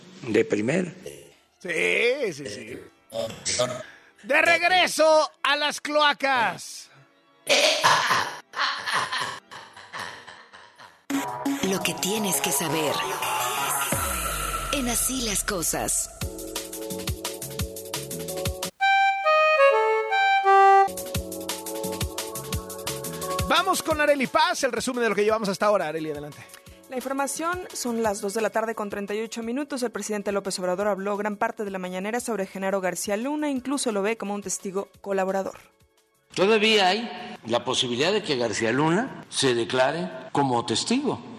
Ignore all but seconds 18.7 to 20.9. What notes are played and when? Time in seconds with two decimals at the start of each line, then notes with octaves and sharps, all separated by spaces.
18.81 G5
19.25 D#5
19.58 C#5
19.72 A4
20.11 G5
20.45 G4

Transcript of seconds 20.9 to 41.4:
Vamos con Areli Paz, el resumen de lo que llevamos hasta ahora. Areli, adelante. La información son las 2 de la tarde con 38 minutos. El presidente López Obrador habló gran parte de la mañanera sobre Genaro García Luna, incluso lo ve como un testigo colaborador. Todavía hay la posibilidad de que García Luna se declare como testigo.